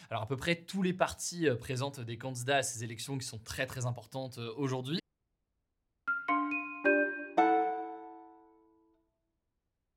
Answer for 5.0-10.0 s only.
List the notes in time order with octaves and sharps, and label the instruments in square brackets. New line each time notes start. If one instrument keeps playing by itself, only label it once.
[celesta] F6
D4 F5 C6 C#7
D#7
D4 F4 G4 D5 G6 D#7
[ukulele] E4 A4 F#5 A5